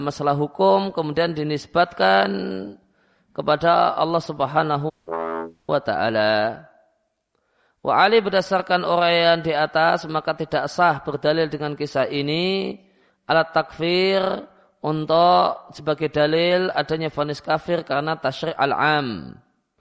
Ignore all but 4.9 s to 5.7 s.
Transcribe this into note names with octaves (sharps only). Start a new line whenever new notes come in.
E2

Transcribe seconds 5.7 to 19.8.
wa taala. Wa Ali berdasarkan orang yang di atas maka tidak sah berdalil dengan kisah ini alat takfir untuk sebagai dalil adanya vonis kafir karena tasyri' al-am.